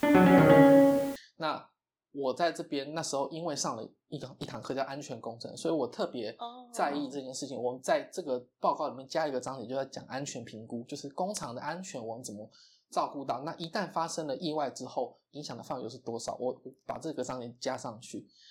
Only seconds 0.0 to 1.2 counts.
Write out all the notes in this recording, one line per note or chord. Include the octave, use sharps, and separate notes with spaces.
D4
F#3
C#4
D#3
C#4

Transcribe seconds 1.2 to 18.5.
那我在这边那时候，因为上了一堂一堂课叫安全工程，所以我特别在意这件事情。我们在这个报告里面加一个章节，就在讲安全评估，就是工厂的安全我们怎么照顾到。那一旦发生了意外之后，影响的范围是多少？我把这个章节加上去。